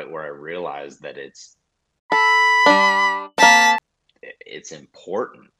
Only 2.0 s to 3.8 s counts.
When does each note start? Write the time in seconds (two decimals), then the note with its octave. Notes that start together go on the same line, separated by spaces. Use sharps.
2.12 A4 B5
2.66 G3 D4
3.38 A#3 C4 A5 B6